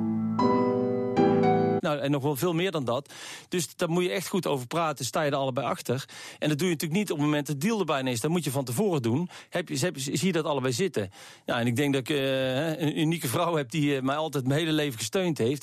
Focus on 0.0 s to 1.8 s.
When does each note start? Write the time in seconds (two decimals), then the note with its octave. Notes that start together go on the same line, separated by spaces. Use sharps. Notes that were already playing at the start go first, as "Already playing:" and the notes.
Already playing: A2 E3 A3
0.38 B2 G3 B3 B5
1.17 A2 E3 G3 B3 G5
1.43 F#5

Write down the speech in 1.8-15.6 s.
Nou, en nog wel veel meer dan dat. Dus daar moet je echt goed over praten, sta je er allebei achter. En dat doe je natuurlijk niet op het moment dat de deal erbij is. Dat moet je van tevoren doen. Heb je, zie je dat allebei zitten. Ja, en ik denk dat ik uh, een unieke vrouw heb die uh, mij altijd mijn hele leven gesteund heeft.